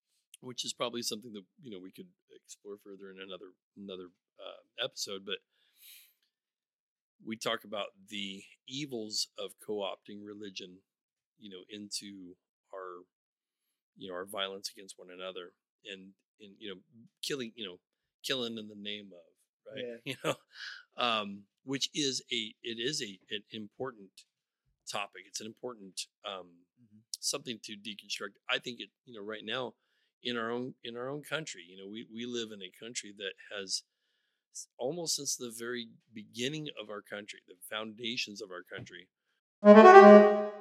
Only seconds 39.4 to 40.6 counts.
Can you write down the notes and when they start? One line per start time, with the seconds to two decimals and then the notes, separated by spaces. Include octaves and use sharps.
39.65 G#3
39.74 A3
39.83 F#4
39.93 G4
40.02 G#3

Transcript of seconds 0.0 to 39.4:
which is probably something that you know we could explore further in another another uh, episode. But we talk about the evils of co-opting religion, you know, into our you know our violence against one another and in you know killing you know killing in the name of right Yeah. you know um which is a it is a an important topic it's an important um Mhm. something to deconstruct i think it you know right now in our own in our own country you know we we live in a country that has almost since the very beginning of our country the foundations of our country